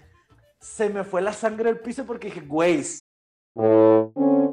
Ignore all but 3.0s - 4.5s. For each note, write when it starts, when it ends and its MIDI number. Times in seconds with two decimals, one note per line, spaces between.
3.58 3.98 45
4.17 4.45 50
4.17 4.45 60
4.17 4.45 61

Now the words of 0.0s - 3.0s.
Se me fue la sangre al piso porque dije, güey,